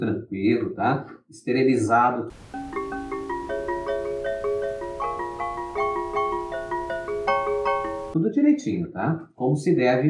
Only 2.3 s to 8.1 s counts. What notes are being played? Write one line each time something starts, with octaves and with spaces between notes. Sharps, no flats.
C#4
E4 G4
C#4
E4 G4
F4
G#4 C#5 E5
F4
G#4 C#5 E5
G#4
C#5 E5
G#4
C#5 E5
F4
A#4 F5 G#5 C#6
F4
A#4 F5 G#5 C#6
F4
G#4 E5 G5 C#6
F4
G#4 E5 G5 C#6
F4
C5 E5
F4
C5 E5
G#4
C#5 G5 A#5 C#6
G#4
C#5 G5 A#5 C#6
E4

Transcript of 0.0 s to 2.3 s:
tranquilo, tá? Esterilizado,